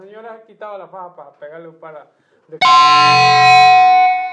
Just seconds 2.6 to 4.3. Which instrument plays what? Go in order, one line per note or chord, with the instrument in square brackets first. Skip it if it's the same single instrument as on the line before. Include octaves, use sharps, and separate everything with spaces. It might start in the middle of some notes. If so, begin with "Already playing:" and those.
[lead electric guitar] F#5 C6